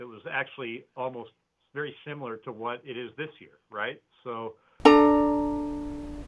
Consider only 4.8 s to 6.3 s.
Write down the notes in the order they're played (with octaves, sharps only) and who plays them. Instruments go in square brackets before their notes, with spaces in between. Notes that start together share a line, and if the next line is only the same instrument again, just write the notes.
[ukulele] D4 A4 A#5